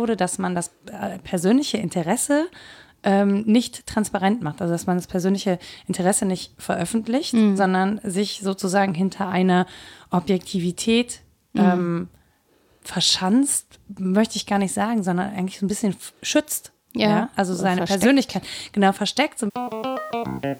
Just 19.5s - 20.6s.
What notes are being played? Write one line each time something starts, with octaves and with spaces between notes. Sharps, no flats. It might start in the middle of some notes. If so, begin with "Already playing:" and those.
B3
A3
C4
D#5
A#3
C2
C#3